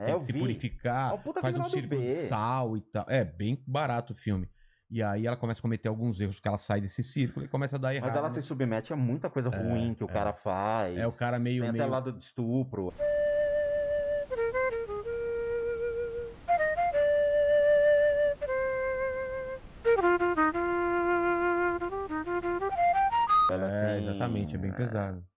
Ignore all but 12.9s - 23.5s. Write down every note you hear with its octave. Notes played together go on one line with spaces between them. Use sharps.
D5
C5
A#4
C5
A#4
G#4
A#4
F5
D#5
F5
D5
D5
C5
A#4
G4
F4
F4
D#4
F4
F4
G4
D#4
F4
F4
G4
G5
F5
G5
A#5
D#6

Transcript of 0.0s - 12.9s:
tem que se purificar, É faz um círculo de sal e tal. É bem barato o filme. E aí ela começa a cometer alguns erros, porque ela sai desse círculo e começa a dar errado. Mas ela se submete a muita coisa ruim que o é. cara faz. É, o cara meio- Tem até meio- lado de estupro.